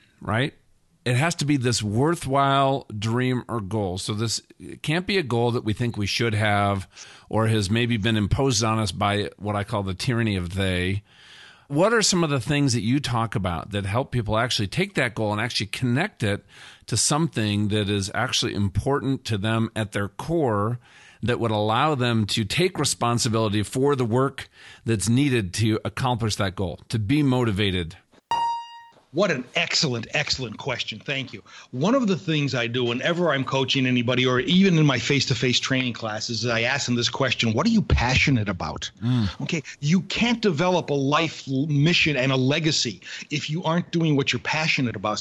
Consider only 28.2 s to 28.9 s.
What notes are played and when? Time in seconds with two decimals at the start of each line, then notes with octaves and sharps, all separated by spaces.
28.31 A#5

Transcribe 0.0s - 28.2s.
right? It has to be this worthwhile dream or goal. So this can't be a goal that we think we should have or has maybe been imposed on us by what I call the tyranny of they. What are some of the things that you talk about that help people actually take that goal and actually connect it to something that is actually important to them at their core that would allow them to take responsibility for the work that's needed to accomplish that goal, to be motivated